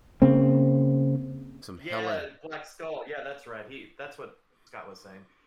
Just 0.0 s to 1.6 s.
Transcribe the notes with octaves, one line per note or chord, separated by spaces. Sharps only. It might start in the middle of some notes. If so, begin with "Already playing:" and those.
C#3 A#3 C4